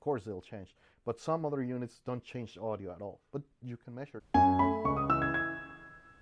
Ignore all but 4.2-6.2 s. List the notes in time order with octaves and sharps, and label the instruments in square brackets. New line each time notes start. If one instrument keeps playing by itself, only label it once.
[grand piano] F#2 G#5
A3 B5
C#2 C#6
D#6
E3 E6
G#6
G#6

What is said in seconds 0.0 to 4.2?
course they'll change, but some other units don't change audio at all. But you can measure